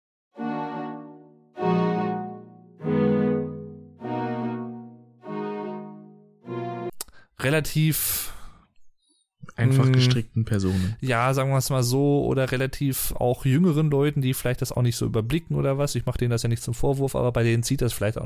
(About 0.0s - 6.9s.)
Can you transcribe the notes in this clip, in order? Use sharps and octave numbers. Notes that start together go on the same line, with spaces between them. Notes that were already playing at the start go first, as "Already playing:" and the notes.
D#3 A#3 D4 F#4
A#2 F3 G#3 D#4 F#4
F#2 D#3 G#3 B3
B2 A#3 D#4 F#4
D#3 G#3 D#4 F#4
B2 F#3 A#3 F4